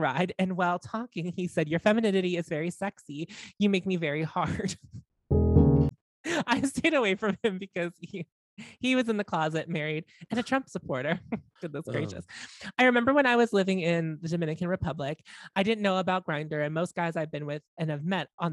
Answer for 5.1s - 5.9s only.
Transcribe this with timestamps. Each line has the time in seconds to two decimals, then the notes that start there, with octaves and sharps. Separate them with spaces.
5.31 E1 G#4
5.55 D#2 C#3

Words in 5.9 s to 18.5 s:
I stayed away from him because he, he was in the closet, married, and a Trump supporter. Goodness Oh. gracious. I remember when I was living in the Dominican Republic, I didn't know about Grindr, and most guys I've been with and have met on